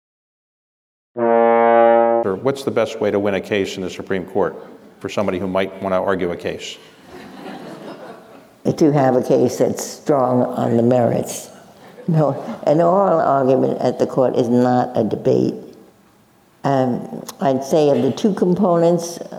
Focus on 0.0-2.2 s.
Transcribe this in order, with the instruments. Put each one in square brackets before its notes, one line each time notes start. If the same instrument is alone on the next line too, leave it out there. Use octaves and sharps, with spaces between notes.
[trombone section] A#2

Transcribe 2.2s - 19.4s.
or what's the best way to win a case in the Supreme Court for somebody who might want to argue a case? To have a case that's strong on the merits. No, an oral argument at the court is not a debate. Um, I'd say of the two components